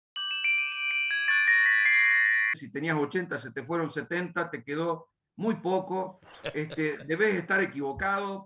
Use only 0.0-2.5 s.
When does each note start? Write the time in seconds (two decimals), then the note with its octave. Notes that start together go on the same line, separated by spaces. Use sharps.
0.16 D6 G6 F#7
0.31 E7
0.44 D7
0.58 D#7
0.72 E7
0.91 D7
1.11 G#6
1.28 C#6 F#6 A6
1.48 A#6
1.66 B6
1.86 C7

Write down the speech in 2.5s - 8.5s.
si tenías 80, se te fueron 70, te quedó muy poco, este, debes estar equivocado